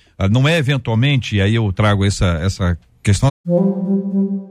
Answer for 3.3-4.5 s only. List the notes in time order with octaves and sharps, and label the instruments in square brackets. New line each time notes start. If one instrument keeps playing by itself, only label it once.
[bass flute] F3
G3
G3
G3